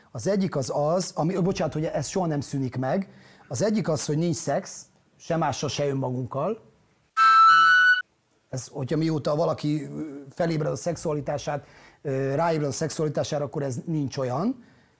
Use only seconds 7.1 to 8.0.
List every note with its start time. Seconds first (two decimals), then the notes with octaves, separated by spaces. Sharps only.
7.17 E6 G6
7.47 F#6